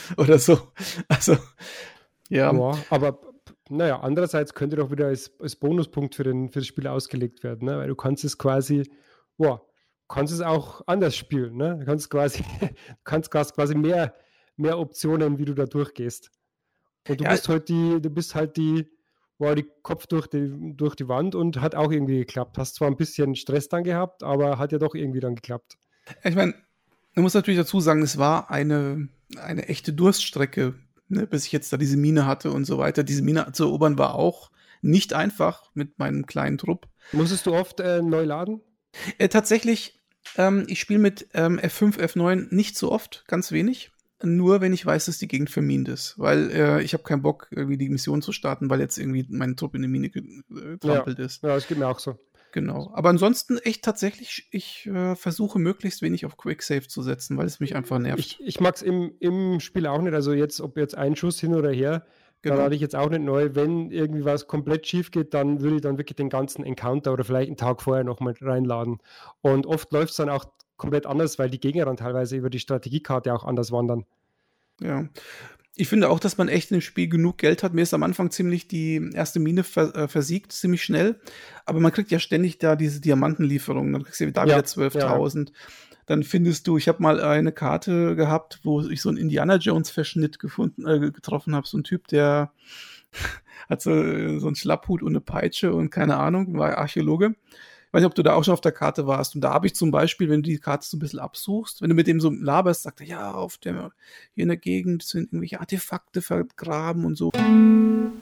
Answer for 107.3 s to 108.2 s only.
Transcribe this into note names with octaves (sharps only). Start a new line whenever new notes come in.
A3 B3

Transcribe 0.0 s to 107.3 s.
oder so. Also, ja. ja aber naja, andererseits könnte doch wieder als, als Bonuspunkt für, den, für das Spiel ausgelegt werden, ne? weil du kannst es quasi, boah, kannst es auch anders spielen, ne? Du kannst quasi, kannst quasi mehr, mehr Optionen, wie du da durchgehst. Und du ja. bist halt die, du bist halt die, war die Kopf durch die, durch die Wand und hat auch irgendwie geklappt. Hast zwar ein bisschen Stress dann gehabt, aber hat ja doch irgendwie dann geklappt. Ich meine, man muss natürlich dazu sagen, es war eine, eine echte Durststrecke, ne, bis ich jetzt da diese Mine hatte und so weiter. Diese Mine zu erobern war auch nicht einfach mit meinem kleinen Trupp. Musstest du oft äh, neu laden? Äh, tatsächlich, ähm, ich spiele mit ähm, F5, F9 nicht so oft, ganz wenig nur wenn ich weiß, dass die Gegend vermint ist. Weil äh, ich habe keinen Bock, irgendwie die Mission zu starten, weil jetzt irgendwie mein Trupp in die Mine getrampelt ja. ist. Ja, das geht mir auch so. Genau. Aber ansonsten echt tatsächlich, ich äh, versuche möglichst wenig auf Quicksave zu setzen, weil es mich einfach nervt. Ich, ich mag es im, im Spiel auch nicht. Also jetzt, ob jetzt ein Schuss hin oder her, genau. da hatte ich jetzt auch nicht neu. Wenn irgendwie was komplett schief geht, dann würde ich dann wirklich den ganzen Encounter oder vielleicht einen Tag vorher noch mal reinladen. Und oft läuft es dann auch komplett anders, weil die Gegner dann teilweise über die Strategiekarte auch anders wandern. Ja. Ich finde auch, dass man echt dem Spiel genug Geld hat. Mir ist am Anfang ziemlich die erste Mine ver äh, versiegt, ziemlich schnell. Aber man kriegt ja ständig da diese Diamantenlieferungen. Dann kriegst du da ja, wieder 12.000. Ja. Dann findest du, ich habe mal eine Karte gehabt, wo ich so einen Indiana Jones Verschnitt gefunden, äh, getroffen habe. So ein Typ, der hat so, so einen Schlapphut und eine Peitsche und keine Ahnung, war Archäologe weiß nicht, ob du da auch schon auf der Karte warst. Und da habe ich zum Beispiel, wenn du die Karte so ein bisschen absuchst, wenn du mit dem so laberst, sagt er, ja, auf der, hier in der Gegend sind irgendwelche Artefakte vergraben und so.